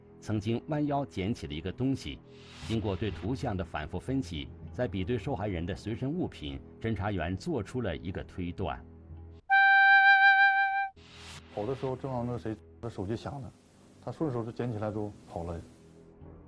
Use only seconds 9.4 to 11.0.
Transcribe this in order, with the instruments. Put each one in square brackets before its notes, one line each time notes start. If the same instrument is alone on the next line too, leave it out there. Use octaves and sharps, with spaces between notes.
[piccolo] G5